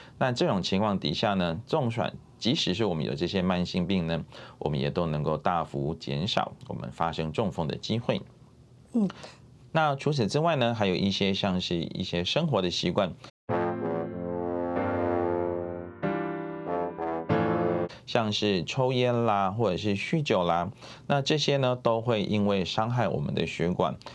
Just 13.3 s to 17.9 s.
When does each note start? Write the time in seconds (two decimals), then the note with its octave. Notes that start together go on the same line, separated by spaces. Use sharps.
13.49 F2 A2 F3 C4
13.80 E2
14.12 F2
14.76 G2 F3 A#3 D4 F4
16.02 E3 G3 D4 F4
16.66 F2
16.98 E2
17.29 F2 A2 E3 A3 D4 F4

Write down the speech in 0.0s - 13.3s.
那这种情况底下呢，纵算即使是我们有这些慢性病呢，我们也都能够大幅减少我们发生中风的机会。嗯。那除此之外呢，还有一些像是一些生活的习惯，